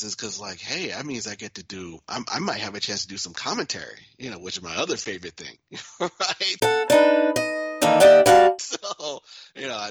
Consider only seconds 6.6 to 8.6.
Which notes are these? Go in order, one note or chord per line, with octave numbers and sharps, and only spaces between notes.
A4 F#5
D4 D#4 B4
D#5
D#3 E3 A#3 D4 D#4 A4
D#2 D#4 G4 D5 E5 F#5
G3 F#4 F5 A5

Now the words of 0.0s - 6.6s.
is because, like, hey, that means I get to do. I'm, I might have a chance to do some commentary, you know, which is my other favorite thing, right?